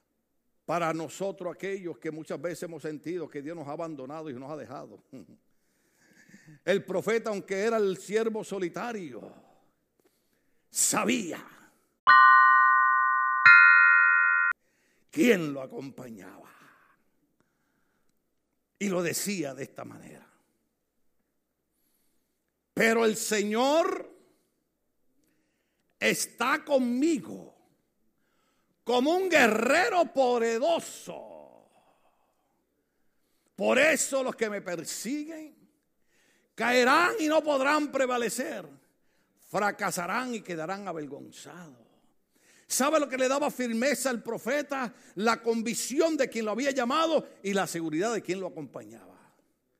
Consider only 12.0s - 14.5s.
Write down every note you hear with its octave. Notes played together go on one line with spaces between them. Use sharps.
C6 D6 F#6 A#6
F6 F#6 A6 A#6 C7 D#7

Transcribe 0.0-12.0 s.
Para nosotros aquellos que muchas veces hemos sentido que Dios nos ha abandonado y nos ha dejado. El profeta, aunque era el siervo solitario, sabía